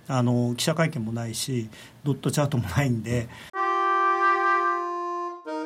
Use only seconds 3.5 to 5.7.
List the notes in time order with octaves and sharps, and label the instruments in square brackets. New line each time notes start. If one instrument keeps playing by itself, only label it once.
[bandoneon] F4 [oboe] G4
[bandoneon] D#4 A#4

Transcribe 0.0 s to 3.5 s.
あの記者会見もないしドットチャートもないんで